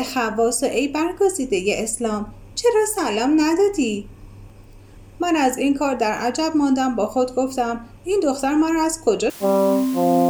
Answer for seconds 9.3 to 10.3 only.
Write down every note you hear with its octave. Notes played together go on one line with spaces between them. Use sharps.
G3 C4
C4
F3 C4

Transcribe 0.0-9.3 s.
خواس و ای برگزیده اسلام چرا سلام ندادی؟ من از این کار در عجب ماندم با خود گفتم این دختر مرا از کجا